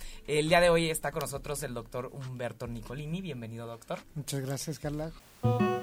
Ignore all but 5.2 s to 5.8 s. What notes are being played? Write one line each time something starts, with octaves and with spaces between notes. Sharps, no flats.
A#2 A#3 B3
G#3 F#4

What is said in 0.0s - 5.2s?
el día de hoy está con nosotros el doctor Humberto Nicolini. Bienvenido, doctor. Muchas gracias, Carla.